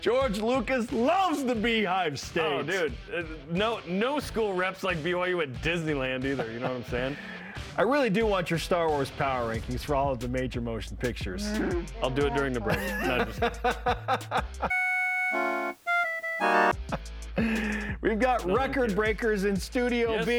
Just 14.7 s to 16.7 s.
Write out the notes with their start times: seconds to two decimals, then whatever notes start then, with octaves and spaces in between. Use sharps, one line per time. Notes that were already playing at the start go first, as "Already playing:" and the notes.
Already playing: F#5
15.32 A3 C#4 F4
15.87 F5
16.04 E5
16.23 E5
16.40 G3 A#3 D#4 F#4 G#5
16.53 A5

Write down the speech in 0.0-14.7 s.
George Lucas loves the Beehive State. Oh, dude, uh, no, no school reps like BYU at Disneyland either. You know what I'm saying? I really do want your Star Wars power rankings for all of the major motion pictures. I'll do it during the break. No, just,